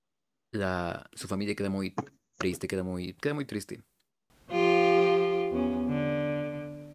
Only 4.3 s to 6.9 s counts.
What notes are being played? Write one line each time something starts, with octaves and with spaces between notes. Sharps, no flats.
F3 F4 G4
E2 C#4
D3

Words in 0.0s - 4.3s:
la, su familia queda muy triste, queda muy, queda muy triste.